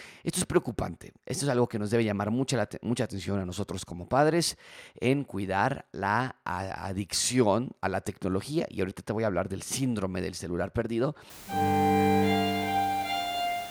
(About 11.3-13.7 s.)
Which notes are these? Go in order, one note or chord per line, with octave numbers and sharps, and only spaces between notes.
G2 D3 G5
F5
G5
F5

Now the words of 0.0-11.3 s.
Esto es preocupante. Esto es algo que nos debe llamar mucha, mucha atención a nosotros como padres en cuidar la adicción a la tecnología. Y ahorita te voy a hablar del síndrome del celular perdido,